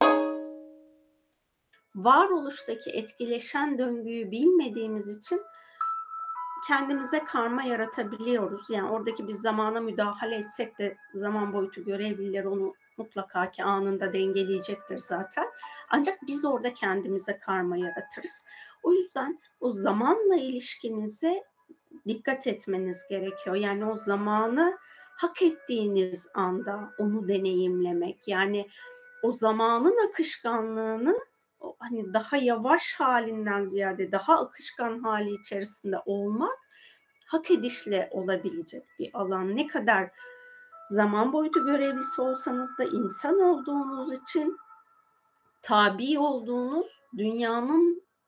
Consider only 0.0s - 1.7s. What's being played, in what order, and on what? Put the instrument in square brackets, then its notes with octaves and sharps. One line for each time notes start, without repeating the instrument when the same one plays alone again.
[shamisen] D#4 G#4 C#5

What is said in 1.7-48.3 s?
varoluştaki etkileşen döngüyü bilmediğimiz için kendimize karma yaratabiliyoruz. Yani oradaki biz zamana müdahale etsek de zaman boyutu görevliler onu mutlaka ki anında dengeleyecektir zaten. Ancak biz orada kendimize karma yaratırız. O yüzden o zamanla ilişkinize dikkat etmeniz gerekiyor. Yani o zamanı hak ettiğiniz anda onu deneyimlemek. Yani o zamanın akışkanlığını hani daha yavaş halinden ziyade daha akışkan hali içerisinde olmak hak edişle olabilecek bir alan. Ne kadar zaman boyutu görevlisi olsanız da insan olduğunuz için tabi olduğunuz dünyanın